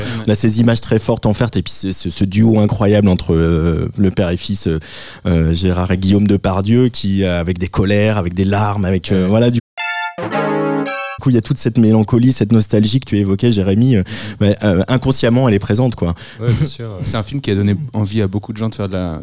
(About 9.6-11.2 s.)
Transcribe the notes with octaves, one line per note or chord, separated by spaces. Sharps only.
F5 A5 C#7
A2 F3
D#3 G#3 C#4 A4
C#5 G5 E6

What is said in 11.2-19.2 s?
coup, il y a toute cette mélancolie, cette nostalgie que tu évoquais, Jérémy. inconsciemment, elle est présente, quoi. bien sûr. c'est un film qui a donné envie à beaucoup de gens de faire de la,